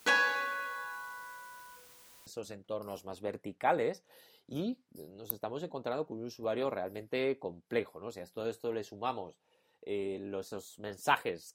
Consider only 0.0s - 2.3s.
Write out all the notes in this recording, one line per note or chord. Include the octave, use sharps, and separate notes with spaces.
B4 C#5 G#5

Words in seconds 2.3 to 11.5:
esos entornos más verticales y nos estamos encontrando con un usuario realmente complejo, ¿no? O sea, todo esto le sumamos eh, los, esos mensajes